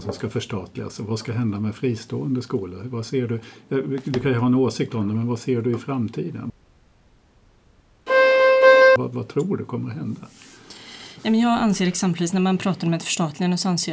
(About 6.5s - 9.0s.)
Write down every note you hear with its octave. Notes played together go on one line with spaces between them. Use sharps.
C5
C5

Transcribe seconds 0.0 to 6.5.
som ska förstatligas vad ska hända med fristående skolor? Vad ser du, du kan ju ha en åsikt om det men vad ser du i framtiden?